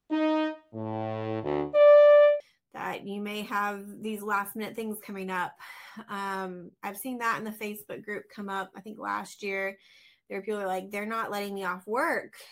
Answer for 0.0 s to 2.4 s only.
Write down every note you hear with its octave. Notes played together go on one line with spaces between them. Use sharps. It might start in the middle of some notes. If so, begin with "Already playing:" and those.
D#4
A2
D2
D5